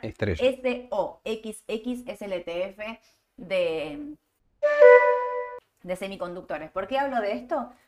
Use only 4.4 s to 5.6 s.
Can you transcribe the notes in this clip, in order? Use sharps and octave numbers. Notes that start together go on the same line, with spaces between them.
D5
B4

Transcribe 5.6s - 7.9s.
de semiconductores. ¿Por qué hablo de esto?